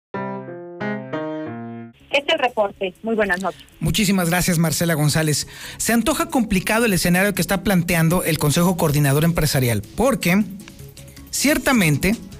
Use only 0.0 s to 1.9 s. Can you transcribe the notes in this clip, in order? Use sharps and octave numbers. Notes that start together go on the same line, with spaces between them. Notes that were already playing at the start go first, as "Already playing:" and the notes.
C3 G3
F3
C3 G#3
D#3 D#4
A#2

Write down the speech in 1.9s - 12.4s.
Este es el reporte. Muy buenas noches. Muchísimas gracias, Marcela González. Se antoja complicado el escenario que está planteando el Consejo Coordinador Empresarial, porque ciertamente